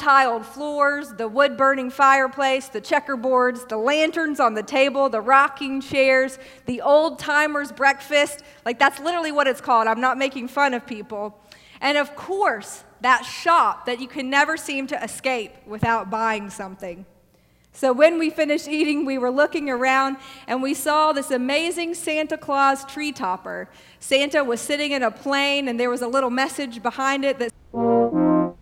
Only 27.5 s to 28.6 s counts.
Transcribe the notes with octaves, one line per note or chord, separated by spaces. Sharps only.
A#2 G3 A#3
F3 C4 D#4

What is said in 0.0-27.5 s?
tiled floors, the wood burning fireplace, the checkerboards, the lanterns on the table, the rocking chairs, the old timers breakfast. Like, that's literally what it's called. I'm not making fun of people. And of course, that shop that you can never seem to escape without buying something. So when we finished eating, we were looking around and we saw this amazing Santa Claus tree topper. Santa was sitting in a plane and there was a little message behind it that